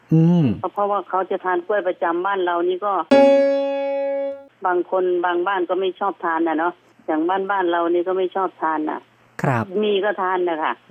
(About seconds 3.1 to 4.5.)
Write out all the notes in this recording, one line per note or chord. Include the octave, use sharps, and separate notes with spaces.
C#4